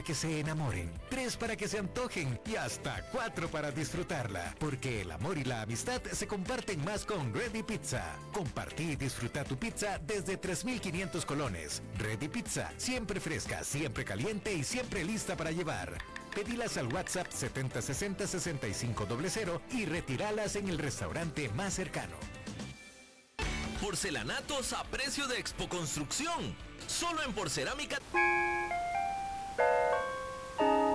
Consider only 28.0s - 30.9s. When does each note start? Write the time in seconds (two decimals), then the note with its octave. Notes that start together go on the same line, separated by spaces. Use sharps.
28.14 F4 G#5 G#6 C#7 D7
28.71 F5
28.95 G5
29.58 B4 C#5 D#5 F5 A5
29.92 C5 C#6
30.58 C#4 D#4 G#4 D#5 A5 A#5